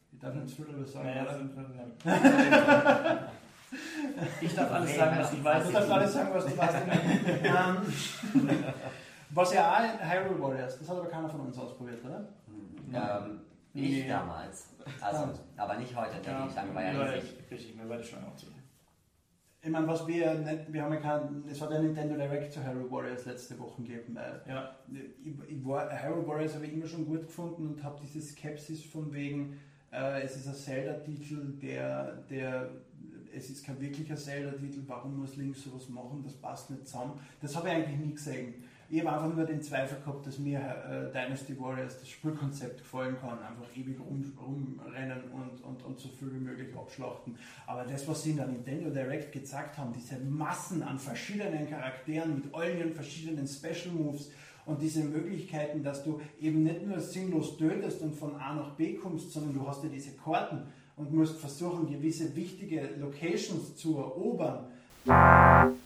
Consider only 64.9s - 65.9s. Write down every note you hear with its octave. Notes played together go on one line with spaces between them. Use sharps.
E2 C3 F3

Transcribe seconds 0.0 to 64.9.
Ich darf nicht zu viel darüber sagen. Naja, oder? ich darf alles sagen, was ich weiß. Du darfst alles sagen, was du weißt. ähm, was ja auch Hyrule Warriors, das hat aber keiner von uns ausprobiert, oder? Ähm, ich Nee. damals. Also, aber nicht heute, denke ich. Lange war ja mir riesig. Richtig, mir war das schon auch zu. Ich meine, was wir nicht, wir haben ja kein, es hat ja Nintendo Direct zu Hyrule Warriors letzte Woche gegeben. Ja, ich, ich war, Hyrule Warriors habe ich immer schon gut gefunden und habe diese Skepsis von wegen, äh, es ist ein Zelda-Titel, der, der, es ist kein wirklicher Zelda-Titel, warum muss Link sowas machen, das passt nicht zusammen. Das habe ich eigentlich nie gesehen. Ich habe einfach nur den Zweifel gehabt, dass mir äh, Dynasty Warriors das Spielkonzept gefallen kann. Einfach ewig rum, rumrennen und, und, und so viel wie möglich abschlachten. Aber das, was sie in der Nintendo Direct gezeigt haben, diese Massen an verschiedenen Charakteren mit all ihren verschiedenen Special Moves und diese Möglichkeiten, dass du eben nicht nur sinnlos tötest und von A nach B kommst, sondern du hast ja diese Karten und musst versuchen, gewisse wichtige Locations zu erobern